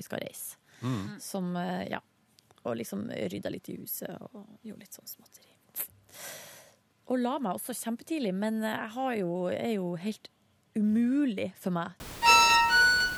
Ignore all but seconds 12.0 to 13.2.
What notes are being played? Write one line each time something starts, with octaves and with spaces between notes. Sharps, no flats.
A#5 E6
F#6